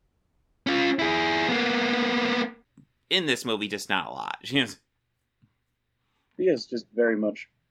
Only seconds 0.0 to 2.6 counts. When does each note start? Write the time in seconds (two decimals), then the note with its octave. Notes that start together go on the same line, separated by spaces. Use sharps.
0.67 C#4 F4
0.99 E4 G#4
1.49 A#3 B3